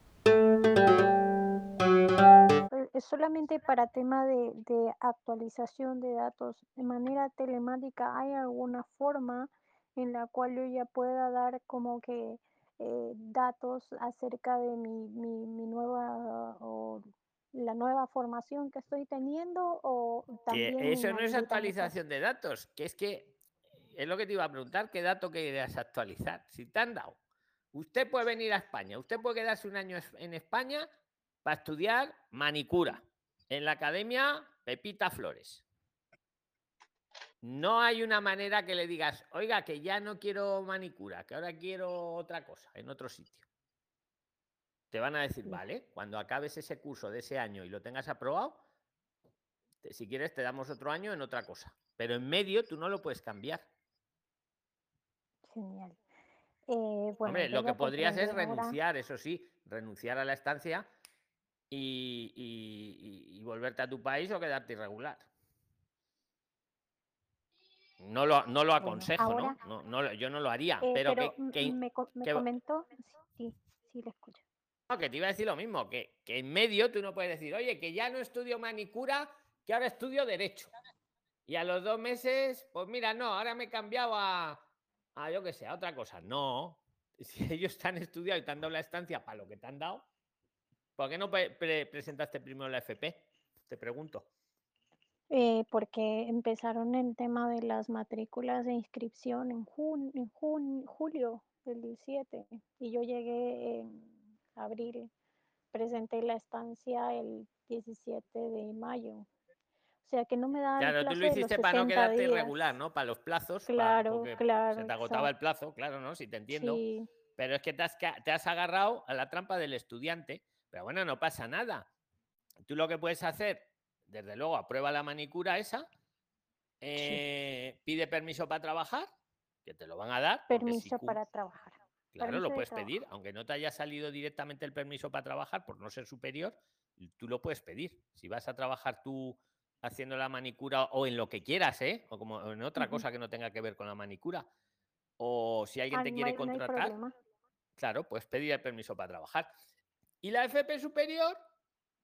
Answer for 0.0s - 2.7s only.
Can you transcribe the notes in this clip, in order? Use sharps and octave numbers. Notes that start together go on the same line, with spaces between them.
A3
A3
G3
F#3
G3
F#3
F#3
G3
D3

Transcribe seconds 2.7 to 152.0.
Eh, es solamente para tema de, de, actualización de datos. De manera telemática, ¿hay alguna forma en la cual yo ya pueda dar como que eh, datos acerca de mi, mi, nueva o la nueva formación que estoy teniendo o también eso no es actualización de datos, que es que es lo que te iba a preguntar, ¿qué dato querías actualizar? Si te han dado Usted puede venir a España, usted puede quedarse un año en España para estudiar manicura en la Academia Pepita Flores. No hay una manera que le digas, oiga, que ya no quiero manicura, que ahora quiero otra cosa en otro sitio. Te van a decir, vale, cuando acabes ese curso de ese año y lo tengas aprobado, si quieres te damos otro año en otra cosa. Pero en medio tú no lo puedes cambiar. Genial. Eh, Hombre, lo que podrías es renunciar, eso sí, renunciar a la estancia y, volverte a tu país o quedarte irregular. No lo, no lo aconsejo, ¿no? ¿no? Yo no lo haría, eh, pero, que, me, comentó, sí, sí, le escucho. No, que te iba a decir lo mismo, que, que en medio tú no puedes decir, oye, que ya no estudio manicura, que ahora estudio derecho. Y a los dos meses, pues mira, no, ahora me he cambiado a, a yo que sé, a otra cosa. No, si ellos están estudiando y te han dado la estancia para lo que te han dado, ¿por qué no presentaste primero la FP? Te pregunto. Eh, porque empezaron el tema de las matrículas de inscripción en, en julio del 17 y yo llegué en abril. Presenté la estancia el 17 de mayo. O sea, que no me da. Claro, tú lo hiciste para no quedarte irregular, ¿no? Para los plazos. Claro, claro. Se te agotaba el plazo, claro, ¿no? Si te entiendo. Pero es que te has, te has agarrado a la trampa del estudiante. Pero bueno, no pasa nada. Tú lo que puedes hacer, desde luego, aprueba la manicura esa, eh, pide permiso para trabajar, que te lo van a dar. Permiso para trabajar. Claro, lo puedes pedir, aunque no te haya salido directamente el permiso para trabajar por no ser superior, tú lo puedes pedir. Si vas a trabajar tú haciendo la manicura o en lo que quieras, ¿eh? O como en otra cosa que no tenga que ver con la manicura. O si alguien te quiere contratar, claro, pues pedir el permiso para trabajar. Y la FP superior,